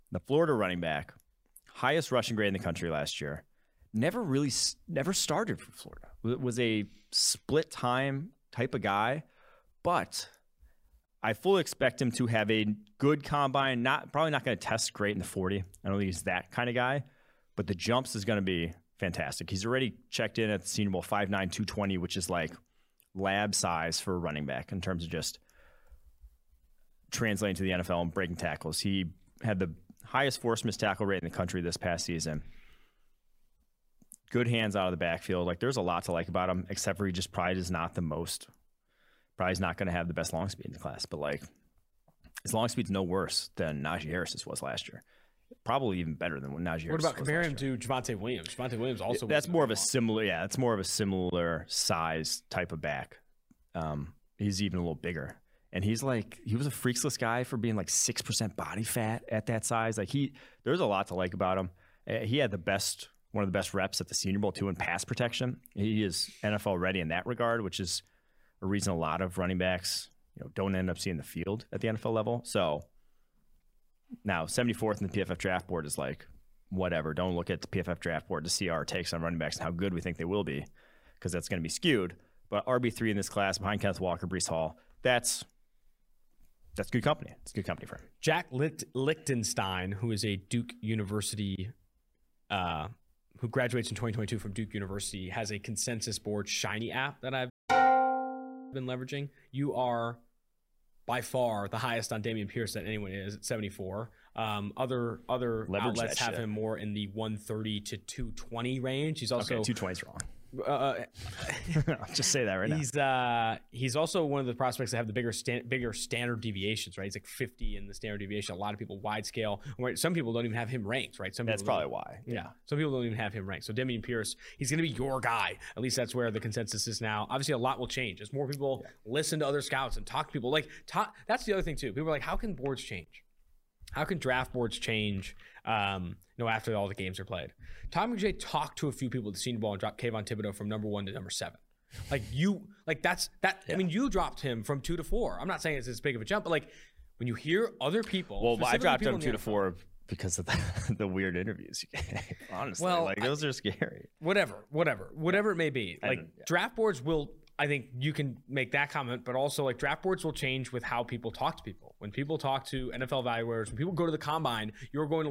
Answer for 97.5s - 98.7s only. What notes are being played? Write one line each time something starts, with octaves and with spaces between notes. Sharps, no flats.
C4 A#4 F#5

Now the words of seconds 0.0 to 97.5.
the Florida running back, highest rushing grade in the country last year, never really never started for Florida. Was a split time type of guy, but I fully expect him to have a good combine. Not probably not going to test great in the 40. I don't think he's that kind of guy, but the jumps is going to be fantastic. He's already checked in at the Senior Bowl 5'9", 220, which is like lab size for a running back in terms of just translating to the NFL and breaking tackles. He had the highest force miss tackle rate in the country this past season. Good hands out of the backfield. Like there's a lot to like about him, except for he just probably is not the most probably is not going to have the best long speed in the class, but like his long speed's no worse than Najee Harris's was last year. Probably even better than what Najee. What about comparing him to Javonte Williams? Javonte Williams also. That's more of a similar. Yeah, that's more of a similar size type of back. Um, he's even a little bigger, and he's like he was a freaksless guy for being like six percent body fat at that size. Like he, there's a lot to like about him. Uh, he had the best, one of the best reps at the Senior Bowl too in pass protection. He is NFL ready in that regard, which is a reason a lot of running backs you know don't end up seeing the field at the NFL level. So now 74th in the PFF draft board is like whatever. Don't look at the PFF draft board to see our takes on running backs and how good we think they will be because that's going to be skewed. But RB three in this class behind Kenneth Walker, Breece Hall, that's that's good company. It's good company for him. Jack Licht- Lichtenstein, who is a Duke University uh, who graduates in 2022 from Duke University, has a consensus board Shiny app that I've